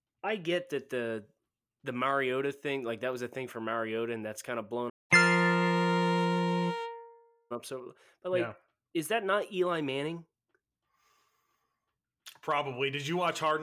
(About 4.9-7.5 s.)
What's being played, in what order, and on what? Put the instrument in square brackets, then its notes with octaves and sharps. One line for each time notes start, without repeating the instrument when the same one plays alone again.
[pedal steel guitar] F3 [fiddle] A#4 [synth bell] F6 A6 C7